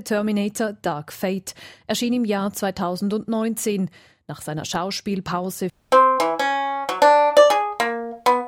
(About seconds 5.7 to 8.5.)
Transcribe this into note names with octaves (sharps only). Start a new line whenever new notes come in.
C4
E3
C#4
F#3
D4
D5
G#4
A#3
B3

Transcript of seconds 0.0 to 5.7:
Terminator, Dark Fate, erschien im Jahr 2019 nach seiner Schauspielpause